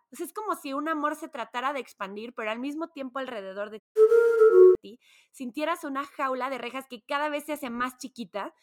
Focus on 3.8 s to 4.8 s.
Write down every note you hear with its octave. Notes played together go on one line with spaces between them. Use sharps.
A4
A#4
A4
F#4